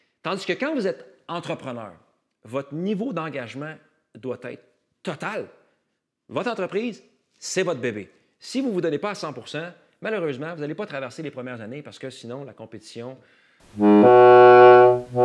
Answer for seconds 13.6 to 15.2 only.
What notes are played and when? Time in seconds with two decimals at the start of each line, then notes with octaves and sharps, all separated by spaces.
13.76 G#2
14.03 B2
15.09 B2